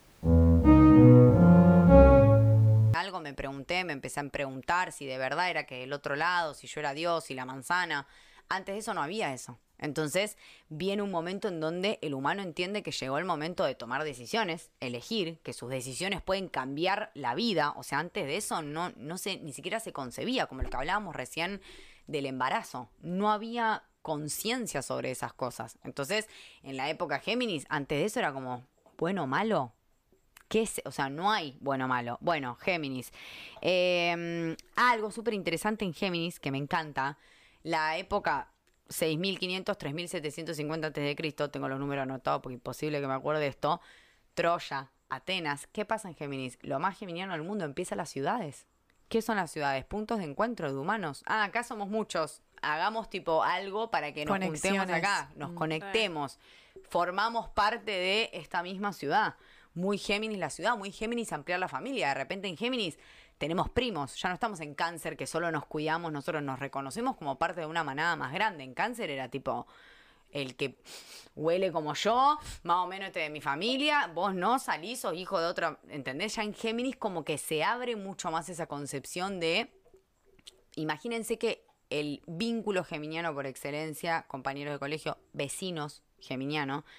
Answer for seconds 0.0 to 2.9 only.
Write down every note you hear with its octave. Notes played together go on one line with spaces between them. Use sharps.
E2
C#2 D#4
B2
F#2 F3
C2 C#4
A2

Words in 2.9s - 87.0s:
algo, me pregunté, me empecé a preguntar si de verdad era que el otro lado, si yo era Dios, si la manzana. Antes de eso no había eso. Entonces viene un momento en donde el humano entiende que llegó el momento de tomar decisiones, elegir, que sus decisiones pueden cambiar la vida. O sea, antes de eso no, no se, ni siquiera se concebía, como lo que hablábamos recién del embarazo. No había conciencia sobre esas cosas. Entonces, en la época Géminis, antes de eso era como, bueno malo. ¿Qué es? O sea, no hay bueno o malo. Bueno, Géminis. Eh, algo súper interesante en Géminis que me encanta. La época 6500, 3750 a.C., tengo los números anotados porque es imposible que me acuerde esto. Troya, Atenas. ¿Qué pasa en Géminis? Lo más geminiano del mundo empieza las ciudades. ¿Qué son las ciudades? Puntos de encuentro de humanos. Ah, acá somos muchos. Hagamos tipo algo para que nos juntemos acá, nos Mm. conectemos, formamos parte de esta misma ciudad. Muy Géminis la ciudad, muy Géminis ampliar la familia. De repente en Géminis tenemos primos, ya no estamos en cáncer que solo nos cuidamos, nosotros nos reconocemos como parte de una manada más grande. En cáncer era tipo el que huele como yo, más o menos este de mi familia, vos no salís, sos hijo de otro, ¿entendés? Ya en Géminis como que se abre mucho más esa concepción de, imagínense que el vínculo geminiano por excelencia, compañeros de colegio, vecinos geminiano,